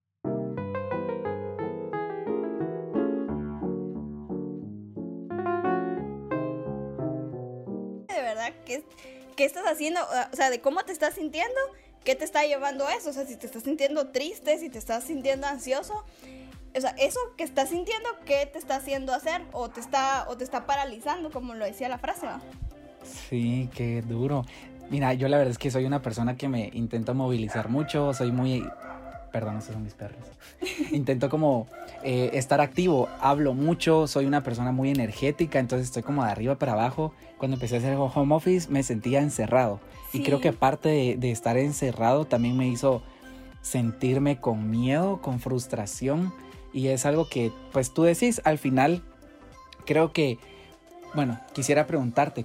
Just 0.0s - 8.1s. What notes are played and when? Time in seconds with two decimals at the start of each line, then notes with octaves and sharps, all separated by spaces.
0.24 C3 D#3 G3 A#3
0.57 G2 B4
0.75 C5
0.91 E3 G3 B3 B4
1.09 A#4
1.25 G2 G#4
1.59 E3 G3 B3 A4
1.93 E3 G#4
2.10 G4
2.26 A3 C#4 F4 G#4 A#4
2.43 E4
2.60 E3 F#4
2.94 A3 C#4 F4 G#4
3.28 D2
3.61 D3 F#3 A#3
3.95 D2
4.29 D3 F#3 A#3
4.62 G#2
4.96 F3 A3 C#4
5.30 G#2 F4
5.39 F#4
5.46 F4
5.64 F3 A3 C#4 F#4
5.97 C#2 G#4
6.31 C3 D#3 C5
6.66 C#2
6.98 C3 D#3
7.32 B2
7.66 G3 A#3 D#4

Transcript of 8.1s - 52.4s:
de verdad qué, qué estás haciendo, o sea, de cómo te estás sintiendo, qué te está llevando a eso, o sea, si te estás sintiendo triste, si te estás sintiendo ansioso o sea, eso que estás sintiendo, ¿qué te está haciendo hacer? O te está, o te está paralizando, como lo decía la frase, Sí, qué duro. Mira, yo la verdad es que soy una persona que me intento movilizar mucho, soy muy... Perdón, esos son mis perros. Intento como eh, estar activo, hablo mucho, soy una persona muy energética, entonces estoy como de arriba para abajo. Cuando empecé a hacer home office me sentía encerrado. Y creo que aparte de, de estar encerrado también me hizo sentirme con miedo, con frustración Y es algo que, pues tú decís, al final, creo que, bueno, quisiera preguntarte,